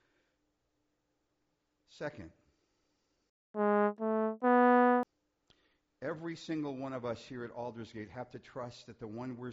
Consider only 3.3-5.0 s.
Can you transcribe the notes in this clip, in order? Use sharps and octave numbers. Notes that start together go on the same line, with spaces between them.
G#3
A3
B3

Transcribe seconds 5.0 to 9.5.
every single one of us here at Aldersgate have to trust that the one we're